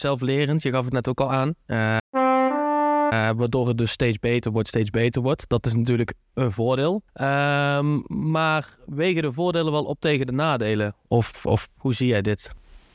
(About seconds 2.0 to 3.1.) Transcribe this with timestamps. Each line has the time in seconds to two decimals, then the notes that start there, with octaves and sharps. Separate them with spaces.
2.15 C4
2.51 D4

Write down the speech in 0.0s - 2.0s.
zelflerend. Je gaf het net ook al aan. Uh,